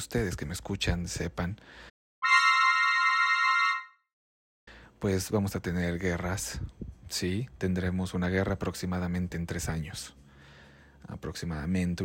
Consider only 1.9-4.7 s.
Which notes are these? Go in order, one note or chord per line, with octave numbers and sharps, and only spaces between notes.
C6 C#6 E6 F6 A#6 C7